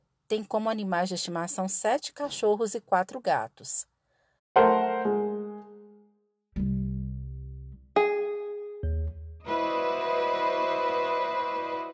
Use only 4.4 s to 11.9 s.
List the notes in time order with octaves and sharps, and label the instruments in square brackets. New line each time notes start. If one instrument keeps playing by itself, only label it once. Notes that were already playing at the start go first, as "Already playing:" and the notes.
[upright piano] A3 A#4 C5 F#5
G#3
[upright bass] C2 G3
[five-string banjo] G#4
[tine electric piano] D#2
[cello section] E4 F#4 B4 C5 D5 D#5